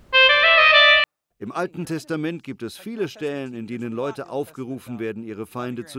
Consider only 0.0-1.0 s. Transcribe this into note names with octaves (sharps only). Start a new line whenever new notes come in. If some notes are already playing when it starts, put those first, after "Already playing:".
C5
D5
E5
D#5
D5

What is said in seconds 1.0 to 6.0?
Im Alten Testament gibt es viele Stellen, in denen Leute aufgerufen werden, ihre Feinde zu